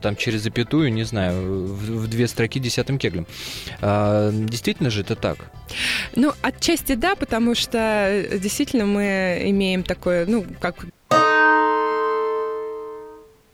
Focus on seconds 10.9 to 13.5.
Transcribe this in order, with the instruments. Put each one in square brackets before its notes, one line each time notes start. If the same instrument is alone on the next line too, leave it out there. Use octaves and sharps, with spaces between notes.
[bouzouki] D#4 [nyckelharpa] A4 C6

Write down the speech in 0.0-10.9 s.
там через запятую, не знаю, в, в две строки десятым кеглем. А, действительно же это так? Ну, отчасти да, потому что э, действительно мы имеем такое, ну, как